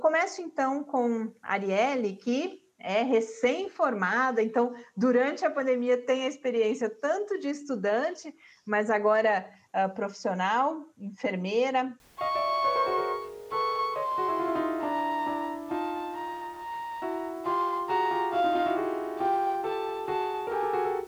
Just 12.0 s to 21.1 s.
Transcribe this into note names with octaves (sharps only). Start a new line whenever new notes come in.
D#5 F5 C#6
D5 E5
B4 C#5
A#4 C5
F#4 G#4
G#4 A#4
A4 B4 C#6
C#5 D#5 C6
F#4 G#4
E4 F#4
F4
E4
D#4 F4
D4 E4 A#5
D4 E4
D#4 F4 A5
A#5
A#5
E4 F#4
F4 G4 C6
F#4 G#4 A#5
F4 G4
E4 F#4 F5
D#4 F4
D#4 F4
E4 F#4
G4
F#4 G#4
F4 G4 G5
G4 A4 A5
F#4 G#4 A5
A#4
G4 A4 G#5
G4 A4
F#4 G#4
G4 A4